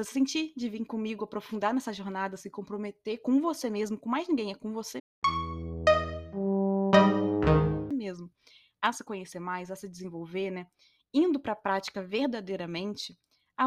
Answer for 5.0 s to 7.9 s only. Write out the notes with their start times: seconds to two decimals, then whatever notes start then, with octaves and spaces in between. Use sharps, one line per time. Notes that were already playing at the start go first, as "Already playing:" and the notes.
5.24 E2 C#6
5.87 D#5
6.33 G3
6.93 G#2 G3 D#5
7.42 C#2 D#3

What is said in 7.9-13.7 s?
mesmo, a se conhecer mais, a se desenvolver, né? Indo para a prática verdadeiramente, a